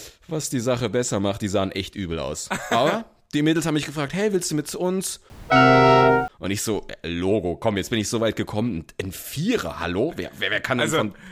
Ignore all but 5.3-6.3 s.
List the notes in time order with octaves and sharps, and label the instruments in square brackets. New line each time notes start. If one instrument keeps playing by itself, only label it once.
[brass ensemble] G#1 A#4 [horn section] C3 [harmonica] E5 [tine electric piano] F#5 F6